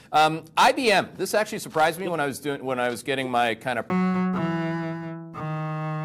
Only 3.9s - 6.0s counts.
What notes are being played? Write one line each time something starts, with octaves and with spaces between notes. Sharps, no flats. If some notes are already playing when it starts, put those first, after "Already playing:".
Already playing: F#3
E3
D#3